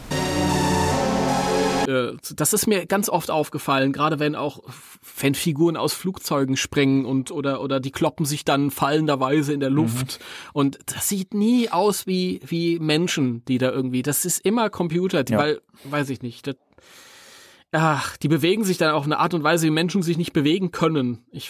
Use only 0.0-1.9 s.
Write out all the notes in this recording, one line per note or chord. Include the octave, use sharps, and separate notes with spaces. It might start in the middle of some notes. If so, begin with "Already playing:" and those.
F2 D3 F#3 A#5
A5
C#3 F#3 A3 C4
G#5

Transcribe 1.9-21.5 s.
äh, das ist mir ganz oft aufgefallen, gerade wenn auch Fanfiguren aus Flugzeugen springen und oder oder die kloppen sich dann fallenderweise in der mhm. Luft. Mhm. Und das sieht nie aus wie, wie Menschen, die da irgendwie. Das ist immer Computer, ja. weil, weiß ich nicht. Das, ach, die bewegen sich dann auf eine Art und Weise, wie Menschen sich nicht bewegen können. Ich